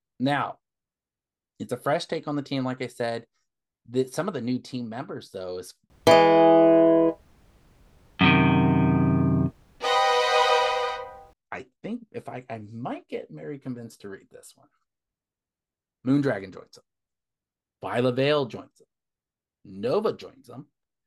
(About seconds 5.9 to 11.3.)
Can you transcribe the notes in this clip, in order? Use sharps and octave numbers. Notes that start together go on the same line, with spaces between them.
E3 G#3
F#2 C3 D#3
B4 C5 D#5 F#5 G5 B5